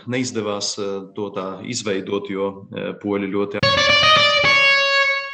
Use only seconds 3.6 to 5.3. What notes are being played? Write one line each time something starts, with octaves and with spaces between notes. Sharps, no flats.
C#5
D5
D5
D#5
D5
C#5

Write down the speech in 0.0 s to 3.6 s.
neizdevās eh, to tā izveidot, jo eh, poļi ļoti